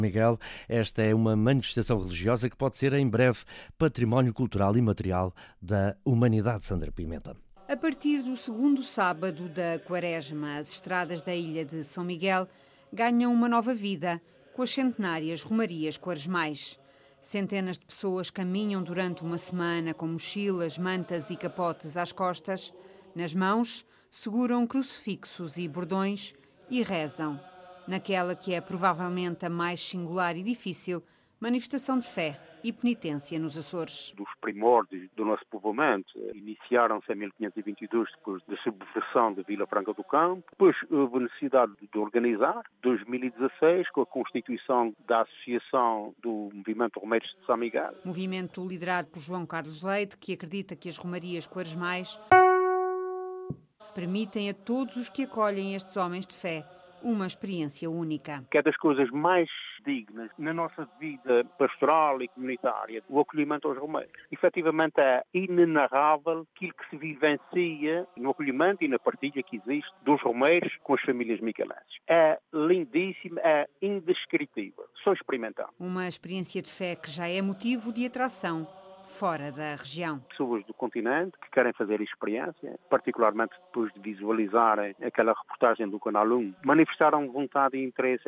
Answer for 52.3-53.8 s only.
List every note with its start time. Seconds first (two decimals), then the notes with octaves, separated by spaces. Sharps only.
52.32 F#4 F#5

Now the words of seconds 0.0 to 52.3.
Miguel. Esta é uma manifestação religiosa que pode ser em breve património cultural e material da humanidade, Sandra Pimenta. A partir do segundo sábado da quaresma, as estradas da ilha de São Miguel ganham uma nova vida com as centenárias Romarias Cores Mais. Centenas de pessoas caminham durante uma semana com mochilas, mantas e capotes às costas. Nas mãos, seguram crucifixos e bordões e rezam, naquela que é provavelmente a mais singular e difícil manifestação de fé e penitência nos Açores. Dos primórdios do nosso povoamento, iniciaram-se em 1522, depois da subversão de Vila Franca do Campo. Depois houve necessidade de organizar, 2016, com a constituição da Associação do Movimento Romeiros de São Miguel. Movimento liderado por João Carlos Leite, que acredita que as romarias mais